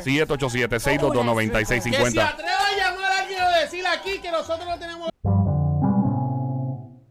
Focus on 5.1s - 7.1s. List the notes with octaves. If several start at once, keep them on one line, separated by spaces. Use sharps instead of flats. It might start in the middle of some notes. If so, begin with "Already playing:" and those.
G2 F3 G3
F2 D3
B2 G3 G#3 C4
A2 C3 B3 C#4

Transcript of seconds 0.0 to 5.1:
787-622-9650. Que se atreva a llamar a alguien a decir aquí que nosotros no tenemos.